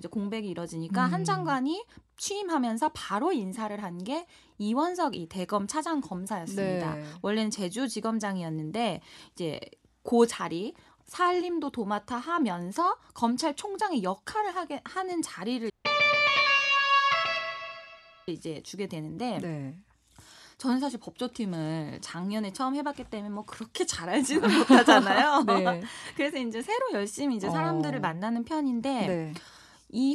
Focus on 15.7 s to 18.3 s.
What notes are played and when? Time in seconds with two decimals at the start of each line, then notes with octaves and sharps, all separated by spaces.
15.87 D5
16.01 D5
16.14 D5
16.28 C#5
16.37 D5
16.46 C#5
17.12 E5
17.26 E5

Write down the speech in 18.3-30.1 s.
이제 주게 되는데 네. 저는 사실 법조팀을 작년에 처음 해봤기 때문에 뭐 그렇게 잘 알지는 못하잖아요. 네. 그래서 이제 새로 열심히 이제 사람들을 어. 만나는 편인데 네. 이